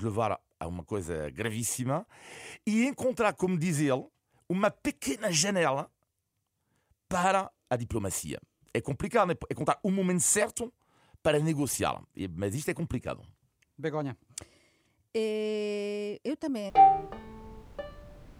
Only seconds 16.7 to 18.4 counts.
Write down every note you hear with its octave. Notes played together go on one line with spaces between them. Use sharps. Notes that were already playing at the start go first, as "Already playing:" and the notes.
D#3 G4 G#4 G5
A3
D5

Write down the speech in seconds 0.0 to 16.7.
levar a uma coisa gravíssima, e encontrar, como diz ele, uma pequena janela para a diplomacia. É complicado, né? é encontrar o momento certo para negociar. Mas isto é complicado. Begonha. Eh, eu tamén